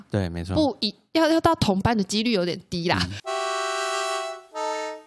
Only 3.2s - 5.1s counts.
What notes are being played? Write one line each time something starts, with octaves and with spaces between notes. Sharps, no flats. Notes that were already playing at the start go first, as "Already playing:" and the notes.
F#4 G4 E5
D#4 A4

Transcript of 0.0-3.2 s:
对，没错。不一要要到同班的几率有点低啦。